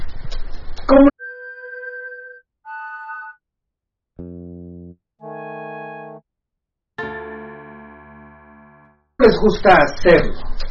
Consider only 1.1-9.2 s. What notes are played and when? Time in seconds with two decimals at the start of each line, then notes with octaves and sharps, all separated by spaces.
1.20 B4 G6
2.65 A5 D#6 F#6
4.19 F2
5.21 D#3 A3 G#5
6.98 D2 F4 A4 A6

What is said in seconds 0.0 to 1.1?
¿cómo